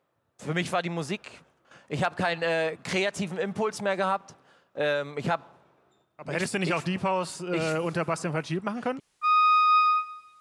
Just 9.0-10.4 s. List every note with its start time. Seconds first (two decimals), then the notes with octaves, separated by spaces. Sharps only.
9.24 D#6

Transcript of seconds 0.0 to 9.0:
Für mich war die Musik. Ich habe keinen äh, kreativen Impuls mehr gehabt. Ähm, ich habe aber hättest du nicht ich, auch Deep House äh, unter Bastian Verchieb machen können?